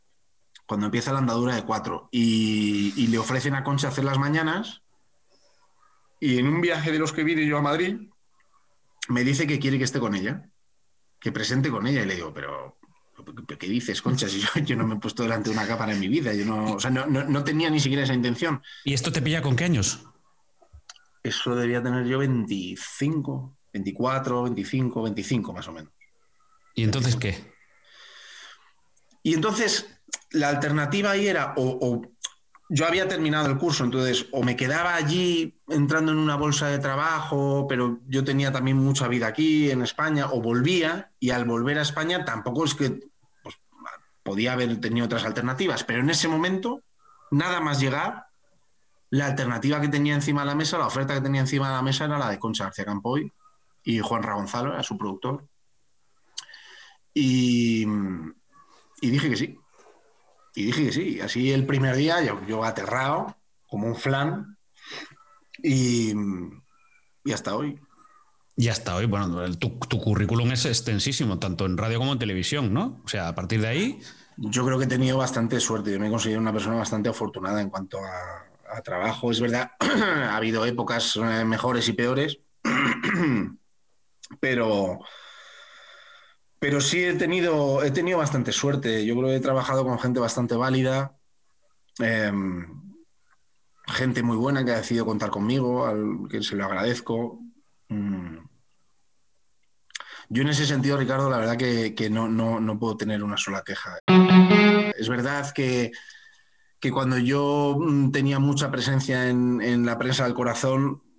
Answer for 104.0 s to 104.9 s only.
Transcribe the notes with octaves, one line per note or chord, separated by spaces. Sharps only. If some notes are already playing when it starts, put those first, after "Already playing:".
F#3
F#3
G#3